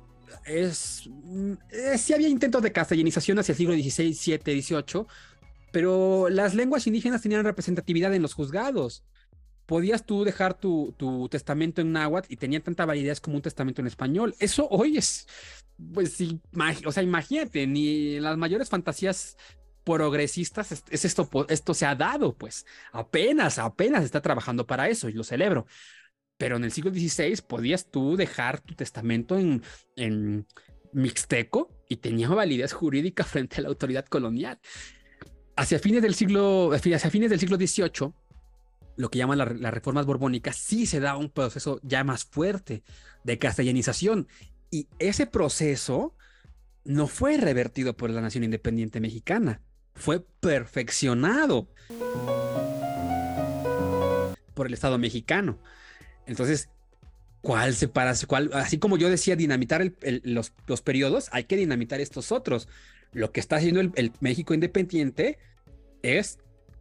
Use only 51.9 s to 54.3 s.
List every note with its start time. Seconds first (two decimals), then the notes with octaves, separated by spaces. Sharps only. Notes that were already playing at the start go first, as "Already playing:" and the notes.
Already playing: A#3
52.01 B4
52.14 B2
52.28 C#5
52.55 C#3 D#5
52.82 F5
52.97 F2
53.09 F#5
53.37 C#3 D#5
53.65 B4
53.78 F#2
53.92 B4
54.01 C#5
54.10 B4